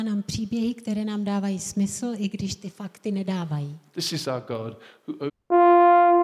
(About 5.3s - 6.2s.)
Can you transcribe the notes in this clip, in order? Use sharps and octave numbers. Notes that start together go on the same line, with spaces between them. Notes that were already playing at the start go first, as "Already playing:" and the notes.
F4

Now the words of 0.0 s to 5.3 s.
nám příběhy, které nám dávají smysl, i když ty fakty nedávají. This is our God who